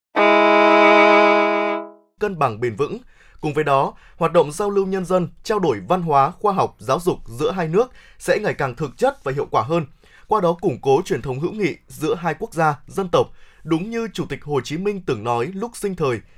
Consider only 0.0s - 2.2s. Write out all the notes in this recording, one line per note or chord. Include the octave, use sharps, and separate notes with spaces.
G#3 E4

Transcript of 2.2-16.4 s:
cân bằng bền vững. Cùng với đó, hoạt động giao lưu nhân dân, trao đổi văn hóa, khoa học, giáo dục giữa hai nước sẽ ngày càng thực chất và hiệu quả hơn– qua đó củng cố truyền thống hữu nghị giữa hai quốc gia, dân tộc, đúng như Chủ tịch Hồ Chí Minh từng nói lúc sinh thời,